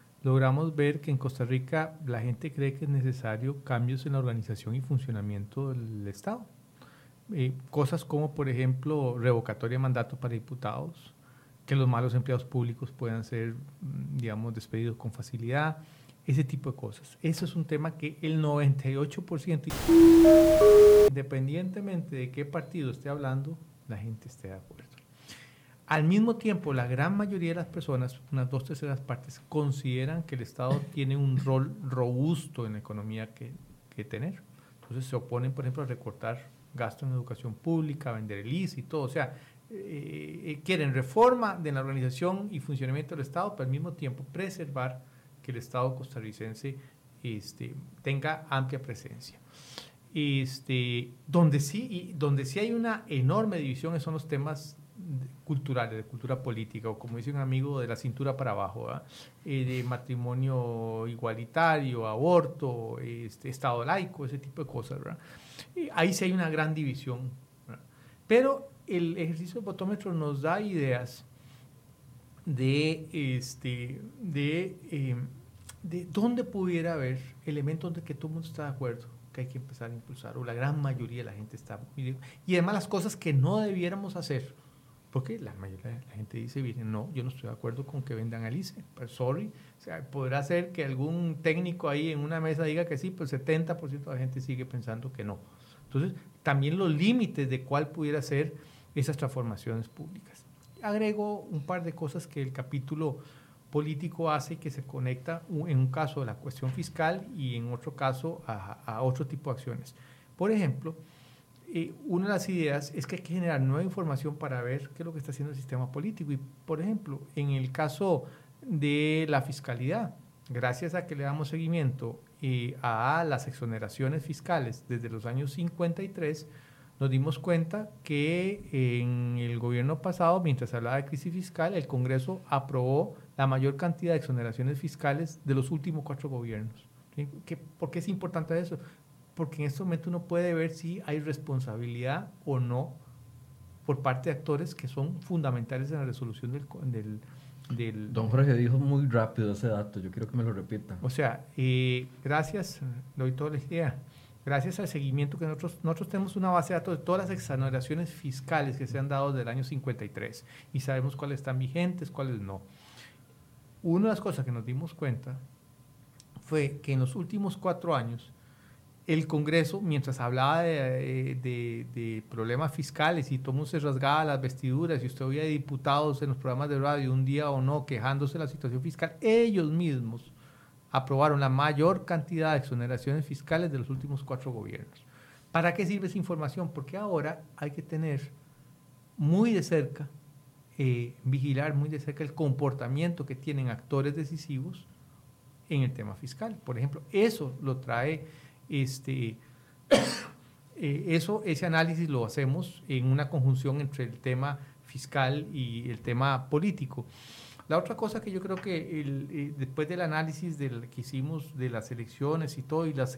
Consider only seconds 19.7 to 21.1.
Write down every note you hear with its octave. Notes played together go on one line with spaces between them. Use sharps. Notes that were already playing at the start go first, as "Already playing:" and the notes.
E4
D#5
G#4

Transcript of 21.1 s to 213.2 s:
independientemente de qué partido esté hablando, la gente esté de acuerdo. Al mismo tiempo, la gran mayoría de las personas, unas dos terceras partes, consideran que el Estado tiene un rol robusto en la economía que, que tener. Entonces se oponen, por ejemplo, a recortar gasto en educación pública, vender el IS y todo. O sea, eh, quieren reforma de la organización y funcionamiento del Estado, pero al mismo tiempo preservar que el Estado costarricense este, tenga amplia presencia. Este, donde, sí, y donde sí hay una enorme división son los temas culturales, de cultura política, o como dice un amigo, de la cintura para abajo, eh, de matrimonio igualitario, aborto, este, Estado laico, ese tipo de cosas. ahí sí hay una gran división. Pero el ejercicio de botómetro nos da ideas de, este, de, eh, de dónde pudiera haber elementos de que todo el mundo está de acuerdo que hay que empezar a impulsar, o la gran mayoría de la gente está. Y además las cosas que no debiéramos hacer, Porque la mayoría de la gente dice, miren, no, yo no estoy de acuerdo con que vendan Alice, pero sorry. O sea, podrá ser que algún técnico ahí en una mesa diga que sí, pero el 70% de la gente sigue pensando que no. Entonces, también los límites de cuál pudiera ser esas transformaciones públicas. Agrego un par de cosas que el capítulo político hace que se conecta en un caso a la cuestión fiscal y en otro caso a, a otro tipo de acciones. Por ejemplo, eh, una de las ideas es que hay que generar nueva información para ver qué es lo que está haciendo el sistema político. Y, por ejemplo, en el caso de la fiscalidad, gracias a que le damos seguimiento eh, a las exoneraciones fiscales desde los años 53, nos dimos cuenta que en el gobierno pasado, mientras hablaba de crisis fiscal, el Congreso aprobó la mayor cantidad de exoneraciones fiscales de los últimos cuatro gobiernos. ¿Por qué es importante eso? porque en este momento uno puede ver si hay responsabilidad o no por parte de actores que son fundamentales en la resolución del... del, Don Jorge dijo muy rápido ese dato, yo quiero que me lo repita. O sea, eh, gracias, le doy toda la idea, gracias al seguimiento que nosotros, nosotros tenemos una base de datos de todas las exoneraciones fiscales que se han dado desde el año 53 y sabemos cuáles están vigentes, cuáles no. Una de las cosas que nos dimos cuenta fue que en los últimos cuatro años el Congreso, mientras hablaba de, problemas fiscales y todo mundo se rasgaba las vestiduras y usted oía diputados en los programas de radio un día o no quejándose de la situación fiscal, ellos mismos aprobaron la mayor cantidad de exoneraciones fiscales de los últimos cuatro gobiernos. ¿Para qué sirve esa información? Porque ahora hay que tener muy de cerca, eh, vigilar muy de cerca el comportamiento que tienen actores decisivos en el tema fiscal. Por ejemplo, eso lo trae este, eh, eso, ese análisis lo hacemos en una conjunción entre el tema fiscal y el tema político. La otra cosa que yo creo que eh, después del análisis del, que hicimos de las elecciones y todo, y los